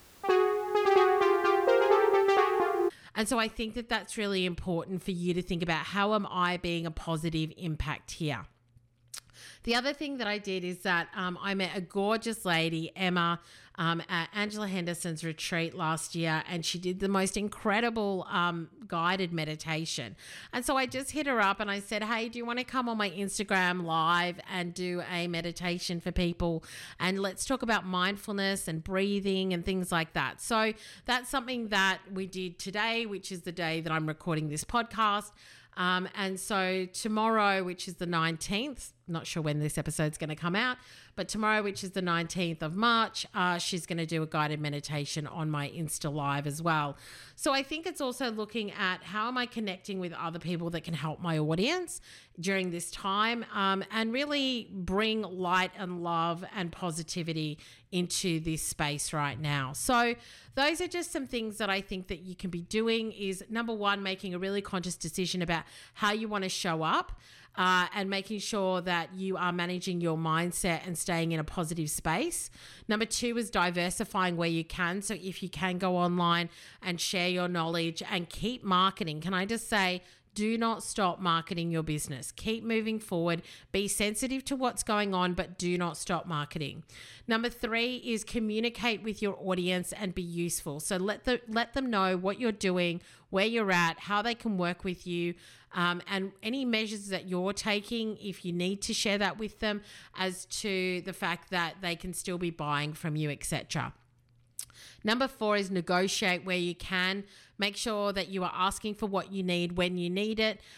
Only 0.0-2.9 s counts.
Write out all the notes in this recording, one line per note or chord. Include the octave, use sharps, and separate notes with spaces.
G4
F#4 G#4
G#4
G4
F#4 G#4
F4 G4
F4 G4
A#4 C5
G#4
G4 A4
G4 A4
G4
F#4 G#4
F4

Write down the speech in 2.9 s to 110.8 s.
And so I think that that's really important for you to think about how am I being a positive impact here? The other thing that I did is that um, I met a gorgeous lady, Emma, um, at Angela Henderson's retreat last year, and she did the most incredible um, guided meditation. And so I just hit her up and I said, Hey, do you want to come on my Instagram live and do a meditation for people? And let's talk about mindfulness and breathing and things like that. So that's something that we did today, which is the day that I'm recording this podcast. Um, and so tomorrow, which is the 19th, not sure when this episode's going to come out, but tomorrow, which is the 19th of March, uh, she's going to do a guided meditation on my Insta Live as well. So I think it's also looking at how am I connecting with other people that can help my audience during this time um, and really bring light and love and positivity into this space right now. So those are just some things that I think that you can be doing is number one, making a really conscious decision about how you want to show up uh, and making sure that you are managing your mindset and staying in a positive space. Number two is diversifying where you can. So if you can go online and share your knowledge and keep marketing, can I just say, do not stop marketing your business. Keep moving forward. Be sensitive to what's going on, but do not stop marketing. Number three is communicate with your audience and be useful. So let the let them know what you're doing, where you're at, how they can work with you, um, and any measures that you're taking. If you need to share that with them, as to the fact that they can still be buying from you, etc. Number four is negotiate where you can. Make sure that you are asking for what you need when you need it